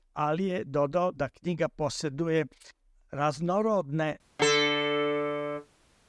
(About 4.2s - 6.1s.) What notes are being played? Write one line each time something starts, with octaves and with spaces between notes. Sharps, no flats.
D3 A4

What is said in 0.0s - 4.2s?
ali je dodao da knjiga posjeduje raznorodne